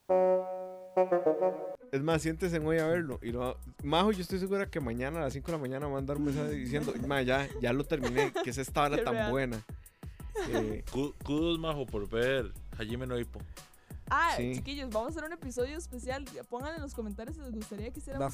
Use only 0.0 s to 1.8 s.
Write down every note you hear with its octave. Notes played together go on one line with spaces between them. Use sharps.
F#3
F#3
F3
D#3
F#3